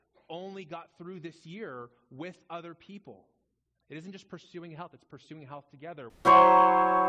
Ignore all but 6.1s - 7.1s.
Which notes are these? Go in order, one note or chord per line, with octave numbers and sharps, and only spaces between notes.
F#3 E4 C5 C#5